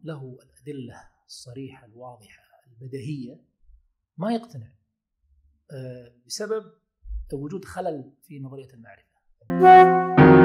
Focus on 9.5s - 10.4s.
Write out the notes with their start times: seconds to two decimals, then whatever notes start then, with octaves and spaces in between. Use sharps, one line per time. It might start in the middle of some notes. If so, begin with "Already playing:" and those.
Already playing: F3 C4
9.62 F#4
10.17 F2 D#3 F#3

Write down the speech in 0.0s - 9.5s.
له الأدلة الصريحة الواضحة البديهية ما يقتنع. آه، بسبب وجود خلل في نظرية المعرفة.